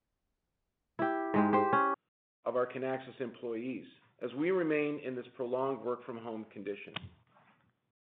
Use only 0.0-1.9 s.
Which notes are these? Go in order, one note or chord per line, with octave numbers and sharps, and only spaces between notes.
E4 G4
G#2 G#3 G4
G4 C5
C#4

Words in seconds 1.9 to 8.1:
of our Kinaxis employees as we remain in this prolonged work-from-home condition.